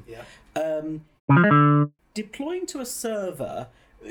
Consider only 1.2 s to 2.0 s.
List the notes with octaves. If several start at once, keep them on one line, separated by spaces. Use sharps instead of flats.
C#3
F3
G#3
D3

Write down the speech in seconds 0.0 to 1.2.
Yeah. Um,